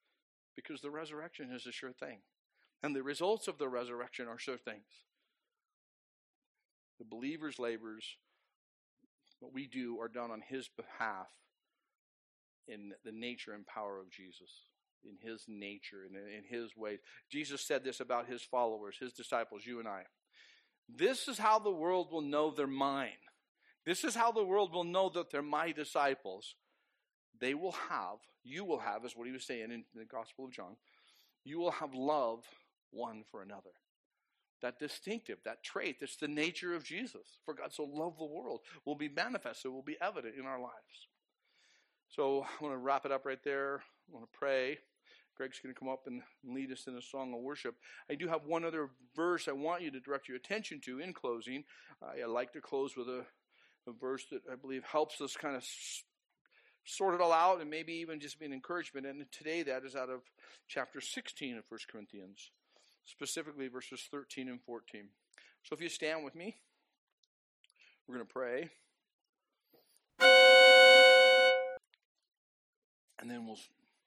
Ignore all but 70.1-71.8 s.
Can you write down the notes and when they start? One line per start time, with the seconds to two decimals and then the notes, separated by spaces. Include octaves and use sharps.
70.20 C5 F#5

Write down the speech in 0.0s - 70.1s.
Because the resurrection is a sure thing. And the results of the resurrection are sure things. The believer's labors, what we do, are done on his behalf in the nature and power of Jesus in his nature and in his ways. Jesus said this about his followers, his disciples, you and I. This is how the world will know they're mine. This is how the world will know that they're my disciples. They will have, you will have, is what he was saying in the Gospel of John, you will have love one for another. That distinctive, that trait, that's the nature of Jesus. For God so loved the world will be manifested, will be evident in our lives. So I want to wrap it up right there. I want to pray. Greg's going to come up and lead us in a song of worship. I do have one other verse I want you to direct your attention to in closing. I like to close with a, a verse that I believe helps us kind of sort it all out and maybe even just be an encouragement. And today that is out of chapter 16 of 1 Corinthians, specifically verses 13 and 14. So if you stand with me, we're going to pray.